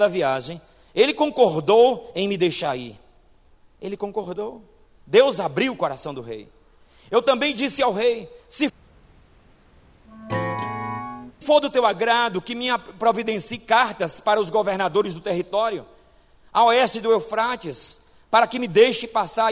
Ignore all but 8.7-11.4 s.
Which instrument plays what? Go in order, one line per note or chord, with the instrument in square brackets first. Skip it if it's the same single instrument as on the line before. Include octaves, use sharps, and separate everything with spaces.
[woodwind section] A3
[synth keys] A2 B5 A#6 [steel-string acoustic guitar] F3 C4 [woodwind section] F#5 G#5 C#6
[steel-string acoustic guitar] B2 G#4